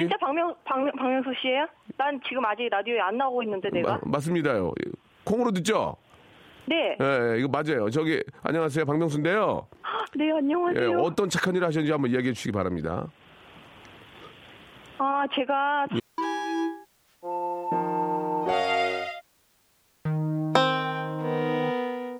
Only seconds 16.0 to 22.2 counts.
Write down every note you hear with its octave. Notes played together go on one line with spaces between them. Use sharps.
E4 G4 G#5
F3 A5
D#3 F3
F#2 F#4 C#5 D#5 F5 F#5
D#3
C4 G5
B3 A#4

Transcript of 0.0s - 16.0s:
진짜 박명, 박명, 박명수 씨예요? 난 지금 아직 라디오에 안 나오고 있는데 내가. 마- 맞습니다요. 콩으로 듣죠? 네. 예, 예, 이거 맞아요. 저기 안녕하세요. 박명수인데요. 네, 예, 안녕하세요. 어떤 착한 일을 하셨는지 한번 이야기해 주시기 바랍니다. 아, 제가 예.